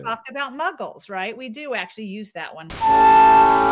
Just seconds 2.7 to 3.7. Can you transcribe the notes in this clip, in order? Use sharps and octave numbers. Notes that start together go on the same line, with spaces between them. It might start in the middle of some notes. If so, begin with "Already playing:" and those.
A3 C#4 E4 G4 A5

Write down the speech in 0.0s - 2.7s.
talk about muggles, right? We do actually use that one.